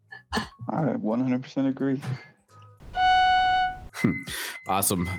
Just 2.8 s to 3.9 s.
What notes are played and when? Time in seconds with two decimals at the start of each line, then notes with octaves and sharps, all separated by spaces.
2.97 F#5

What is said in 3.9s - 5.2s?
Awesome.